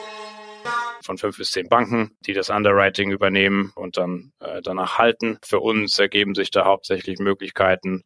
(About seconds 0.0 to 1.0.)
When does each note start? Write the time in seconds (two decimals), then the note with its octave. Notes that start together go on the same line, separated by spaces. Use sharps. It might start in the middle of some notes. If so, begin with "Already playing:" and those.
Already playing: G#3
0.65 A#3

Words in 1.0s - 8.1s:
von fünf bis zehn Banken, die das Underwriting übernehmen und dann äh, danach halten. Für uns ergeben sich da hauptsächlich Möglichkeiten,